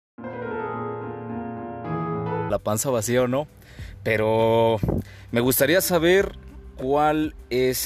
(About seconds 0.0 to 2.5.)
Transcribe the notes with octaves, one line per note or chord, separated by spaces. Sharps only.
A#2
C5
B4
A#4
A#2 A4
G#4
A#2
A#2
A#2
A#2
E3 G#4
A2
A4 B4